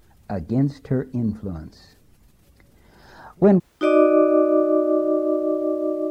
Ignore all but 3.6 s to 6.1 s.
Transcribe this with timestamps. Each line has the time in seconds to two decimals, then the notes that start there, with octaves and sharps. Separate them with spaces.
3.81 D#4 F#4 D5 D#5 D6